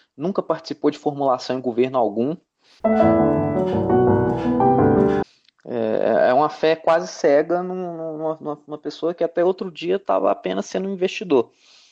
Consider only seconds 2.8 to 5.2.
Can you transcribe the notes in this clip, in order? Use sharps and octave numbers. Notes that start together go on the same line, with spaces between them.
A3 E5
F#5
E2 E4 E5
D3
E2
F#3
C2
B2 F#4 F#5
C2
E3
B3
C3 G4 G5
D2
G3